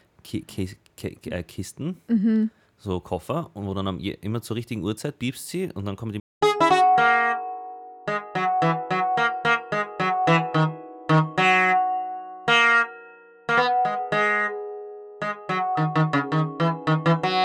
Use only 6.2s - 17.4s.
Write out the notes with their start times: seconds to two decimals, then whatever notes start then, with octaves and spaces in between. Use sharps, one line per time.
6.42 G#4
6.60 E4
6.71 F#4
6.98 A#3
8.08 G#3
8.35 F#3
8.62 E3
8.91 F#3
9.17 A#3
9.45 A#3
9.72 G#3
10.00 F#3
10.27 E3
10.54 D#3
11.09 D#3
11.38 F#3
12.48 A#3
13.49 A#3
13.57 B3
13.85 G#3
14.12 G#3
15.22 G#3
15.49 F#3
15.77 D#3
15.96 D#3
16.13 C#3
16.32 D#3
16.60 E3
16.87 D#3
17.06 E3
17.23 F#3